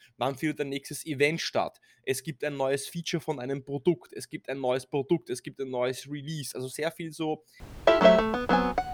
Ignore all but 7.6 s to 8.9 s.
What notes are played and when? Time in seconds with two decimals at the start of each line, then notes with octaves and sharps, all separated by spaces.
7.87 E4 F4 G4 A4 E5
8.01 F#3 A3 G4 C5 E5
8.18 A3
8.34 B3
8.49 F#3 B3 C4 G#5
8.78 F#5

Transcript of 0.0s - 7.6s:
Wann findet ein nächstes Event statt? Es gibt ein neues Feature von einem Produkt. Es gibt ein neues Produkt. Es gibt ein neues Release. Also sehr viel so,